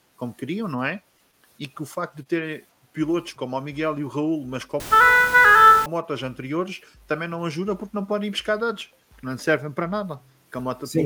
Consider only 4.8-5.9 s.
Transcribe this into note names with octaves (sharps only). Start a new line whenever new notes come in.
A4
B4
B4
G#4
A4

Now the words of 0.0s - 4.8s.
como queriam, não é? E que o facto de ter pilotos como o Miguel e o Raul, mas com